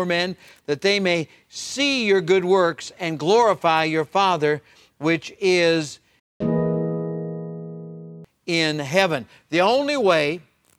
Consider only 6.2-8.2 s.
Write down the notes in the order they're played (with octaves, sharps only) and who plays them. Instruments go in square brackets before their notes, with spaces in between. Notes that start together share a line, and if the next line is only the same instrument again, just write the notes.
[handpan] E3 A#3 E4 G#4 B4 D#5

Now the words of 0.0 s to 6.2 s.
men that they may see your good works and glorify your Father which is